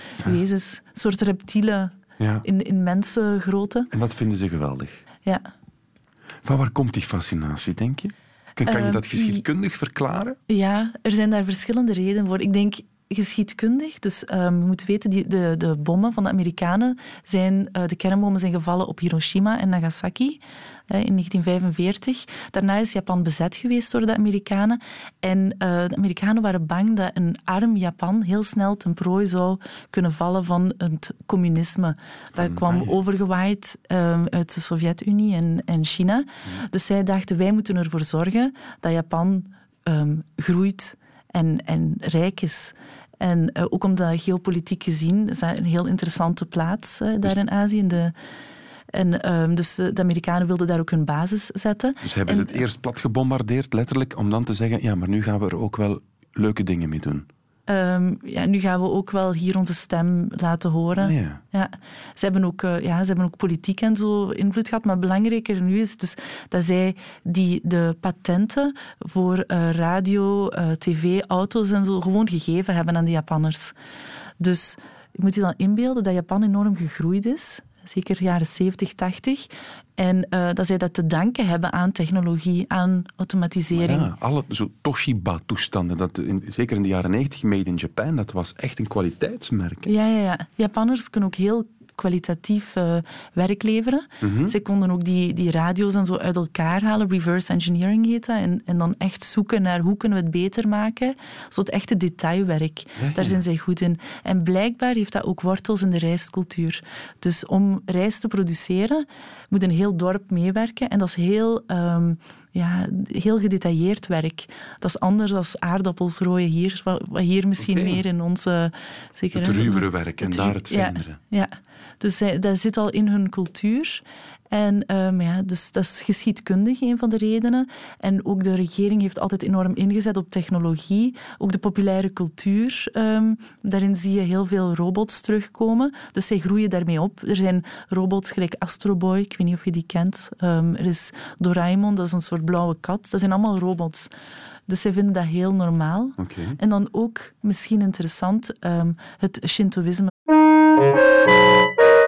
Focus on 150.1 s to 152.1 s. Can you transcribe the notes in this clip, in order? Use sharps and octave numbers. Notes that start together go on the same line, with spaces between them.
D#4
C#3
C#4 D#4 C5 C#5
G#2 B2 F#3 B5
A#4 B4 C#5 D#5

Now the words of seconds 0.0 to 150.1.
wezens. Een soort reptielen Ja. in, in mensengrootte. En dat vinden ze geweldig. Ja. Van waar komt die fascinatie, denk je? Kan, kan je Ehm, dat geschiedkundig verklaren? Ja, er zijn daar verschillende redenen voor. Ik denk geschiedkundig. Dus ehm, je moet weten, die, de, de bommen van de Amerikanen zijn, eh, de kernbommen zijn gevallen op Hiroshima en Nagasaki in 1945. Daarna is Japan bezet geweest door de Amerikanen. En eh, de Amerikanen waren bang dat een arm Japan heel snel ten prooi zou kunnen vallen van het communisme. Dat kwam overgewaaid ehm, uit de Sovjet-Unie en, en China. Dus zij dachten, wij moeten ervoor zorgen dat Japan ehm, groeit en, en rijk is. En eh, ook omdat geopolitiek gezien is dat een heel interessante plaats eh, daar in Azië. De, en, ehm, dus de, Amerikanen wilden daar ook hun basis zetten. Dus hebben ze het eerst plat gebombardeerd, letterlijk, om dan te zeggen, ja, maar nu gaan we er ook wel leuke dingen mee doen. Ehm, ja, nu gaan we ook wel hier onze stem laten horen. Ja. Ja. Ze, hebben ook, eh, ja, ze hebben ook politiek en zo invloed gehad. Maar belangrijker nu is dus dat zij die, de patenten voor eh, radio, eh, tv, auto's en zo gewoon gegeven hebben aan de Japanners. Dus je moet je dan inbeelden dat Japan enorm gegroeid is. Zeker jaren 70, 80. En eh, dat zij dat te danken hebben aan technologie, aan automatisering. Ja, alle zo Toshiba-toestanden, dat in, zeker in de jaren 90, made in Japan, dat was echt een kwaliteitsmerk. hè. Ja, ja, ja. Japanners kunnen ook heel kwalitatief eh, werk leveren. Zij konden ook die, die radio's en zo uit elkaar halen. Reverse engineering heet dat. En, en dan echt zoeken naar hoe kunnen we het beter maken. Zo het echte detailwerk. ja. Daar zijn zij goed in. En blijkbaar heeft dat ook wortels in de rijstcultuur. Dus om rijst te produceren moet een heel dorp meewerken. En dat is heel, ehm, ja, heel gedetailleerd werk. Dat is anders dan aardappels rooien hier. Wat, wat hier misschien meer in onze... Zeker, Het ruwere werk en het daar het ja, fijnere. Ja, dus dat zit al in hun cultuur. En ehm, ja, dus dat is geschiedkundig, een van de redenen. En ook de regering heeft altijd enorm ingezet op technologie. Ook de populaire cultuur. ehm, daarin zie je heel veel robots terugkomen. Dus zij groeien daarmee op. Er zijn robots gelijk Astro Boy, ik weet niet of je die kent. Ehm, er is Doraemon, dat is een soort blauwe kat. Dat zijn allemaal robots. Dus zij vinden dat heel normaal. Oké. En dan ook, misschien interessant, ehm, het Shintoïsme.